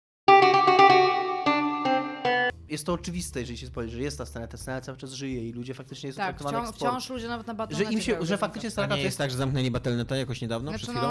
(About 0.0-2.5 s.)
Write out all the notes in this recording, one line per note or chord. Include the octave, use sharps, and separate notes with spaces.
G4
F#4
G4
F#4
G4
F#4
D4
C4
B3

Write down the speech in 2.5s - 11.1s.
jest to oczywiste, jeżeli się spojrzy, że jest ta scena, ta scena cały czas żyje i ludzie faktycznie są Tak, traktowani wciąż, jak sport. wciąż ludzie nawet na Że Battle.necie im się, że faktycznie StarCraft nie jest tak, że zamknęli Battle.neta jakoś niedawno, Znaczy, przed chwilą?